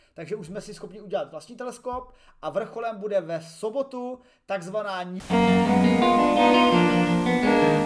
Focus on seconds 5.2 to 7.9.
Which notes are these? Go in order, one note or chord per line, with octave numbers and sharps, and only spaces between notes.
F#2 A#3
F#2
F#2 G#3 B3
A#3
F4
D4
B3 D#4 F4
F4
F3 A#3 D4
F3
F3
B3
G#3 A#3 D4
D#3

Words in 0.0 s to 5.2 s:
takže už jsme si schopni udělat vlastní teleskop a vrcholem bude ve sobotu takzvaná New